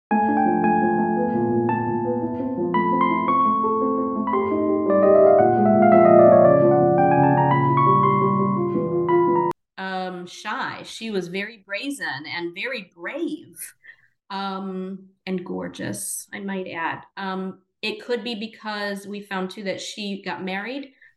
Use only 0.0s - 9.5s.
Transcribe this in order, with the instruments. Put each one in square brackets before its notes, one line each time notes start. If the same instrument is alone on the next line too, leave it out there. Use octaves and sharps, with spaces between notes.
[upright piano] A3 [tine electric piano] G#5
[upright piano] D4
[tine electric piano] G5
[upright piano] F3
[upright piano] A3 [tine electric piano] G#5
[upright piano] F3
A3
B3
A#2
A#2
[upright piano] A#2 [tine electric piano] A5
[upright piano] A#2
B3
E4
C4
F3
[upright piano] A3 [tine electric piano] B5
[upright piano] C4
[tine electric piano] C6
[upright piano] E4
[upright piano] C4 [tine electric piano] C#6
[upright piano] A3
A4
C4
C4
A3
[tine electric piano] B5
[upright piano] G4 [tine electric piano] C6
[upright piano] D#4
G4
[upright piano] G3 [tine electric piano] D5
[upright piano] G4 [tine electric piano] D#5
[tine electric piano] E5
[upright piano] G4
[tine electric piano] F5
[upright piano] A#2 [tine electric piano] F#5
[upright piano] G#3
[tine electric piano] E5
[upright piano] A#2
[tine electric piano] F5
[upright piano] F3 [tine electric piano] E5
[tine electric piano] D#5
[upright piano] A#2
[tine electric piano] D5
[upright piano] F3
[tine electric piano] C#5
[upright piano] C#3 [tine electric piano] D5
[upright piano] F3
[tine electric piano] F#5
[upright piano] F3
[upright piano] C#3 [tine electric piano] G5
[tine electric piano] G#5
[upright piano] C#3
[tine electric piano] A5
[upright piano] C#3 [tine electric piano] A#5
[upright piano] A#2 [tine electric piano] B5
[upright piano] E4
[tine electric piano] C#6
[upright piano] G3
[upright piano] G3 [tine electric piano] C6
[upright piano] G3
G3
F4
E3
F4
[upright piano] F4 [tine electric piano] B5
[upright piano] E3
[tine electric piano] A#5